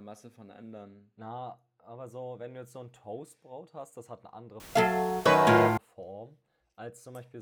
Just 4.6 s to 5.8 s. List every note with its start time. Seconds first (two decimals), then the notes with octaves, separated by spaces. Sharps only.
4.75 F#3 A4 F5
5.25 F#2 D#3 B4 C#5
5.47 A2 F4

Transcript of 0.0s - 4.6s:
Masse von anderen. na, aber so, wenn du jetzt so ein Toastbrot hast, das hat eine andere